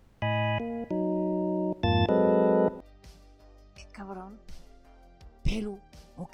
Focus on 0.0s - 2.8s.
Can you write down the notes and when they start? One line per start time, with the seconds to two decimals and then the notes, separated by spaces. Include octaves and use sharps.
0.22 A2 D#5 G#5 B5
0.60 A#3
0.91 F#3 D#4
1.83 F2 G#2 A#3 F4 A5 A6
2.09 F#3 G#3 C4 A4 B4 D#5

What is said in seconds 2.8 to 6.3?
Qué cabrón. Pero, ok,